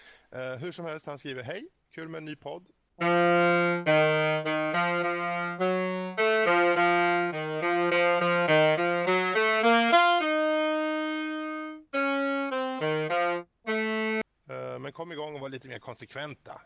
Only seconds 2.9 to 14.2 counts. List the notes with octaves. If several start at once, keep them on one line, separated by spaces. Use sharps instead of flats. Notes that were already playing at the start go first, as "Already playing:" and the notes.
F3
D#3
D#3
F3
F3
F#3
A3
F3
F3
D#3
F3
F3
F3
D#3
F3
F#3
A3
A#3
F4
D#4
C#4
C4
D#3
F3
A3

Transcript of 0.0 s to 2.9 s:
Eh, hur som helst, han skriver hej, kul med en ny podd.